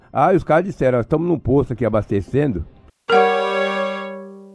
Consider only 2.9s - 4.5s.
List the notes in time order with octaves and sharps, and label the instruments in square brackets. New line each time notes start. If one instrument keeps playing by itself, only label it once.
[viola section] G3 C#5 [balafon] A#4 F#5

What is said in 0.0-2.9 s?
Ah, os caras disseram, estamos num posto aqui abastecendo.